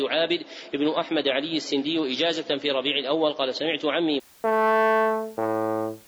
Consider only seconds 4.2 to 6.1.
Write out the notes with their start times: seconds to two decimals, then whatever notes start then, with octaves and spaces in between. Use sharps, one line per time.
4.45 A3
5.38 A2